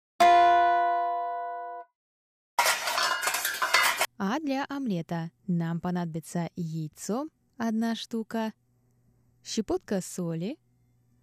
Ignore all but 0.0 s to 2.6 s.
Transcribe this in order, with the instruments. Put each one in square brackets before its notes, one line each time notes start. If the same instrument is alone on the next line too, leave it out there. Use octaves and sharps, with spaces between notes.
[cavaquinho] F4 B4